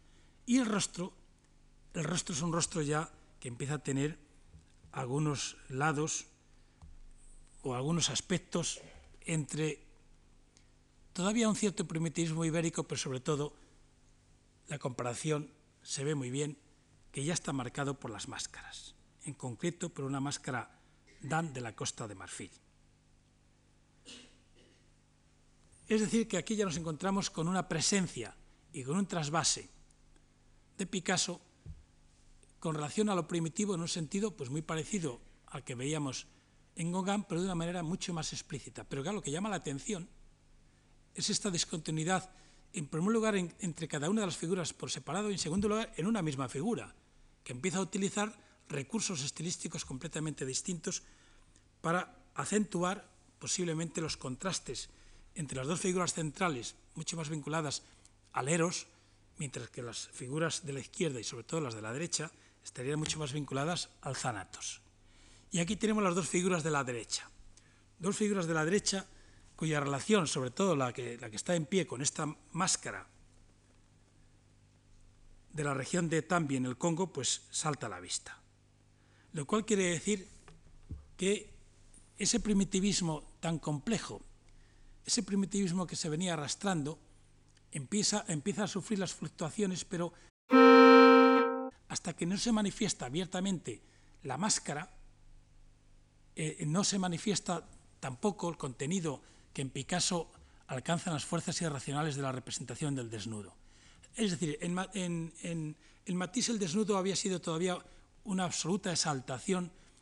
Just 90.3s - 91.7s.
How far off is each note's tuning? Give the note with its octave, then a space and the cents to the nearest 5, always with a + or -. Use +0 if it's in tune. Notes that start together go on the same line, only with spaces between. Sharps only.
C4 +0 A#4 +0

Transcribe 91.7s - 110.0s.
hasta que no se manifiesta abiertamente la máscara, eh, no se manifiesta tampoco el contenido que en Picasso alcanzan las fuerzas irracionales de la representación del desnudo. Es decir, en, en, Matisse el desnudo había sido todavía una absoluta exaltación